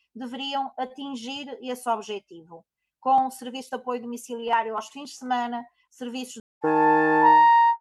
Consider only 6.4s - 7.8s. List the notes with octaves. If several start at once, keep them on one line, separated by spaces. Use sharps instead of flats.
D#3 G#5 A5
A#5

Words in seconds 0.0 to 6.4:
deveriam atingir esse objetivo, com serviço de apoio domiciliário aos fins de semana, serviços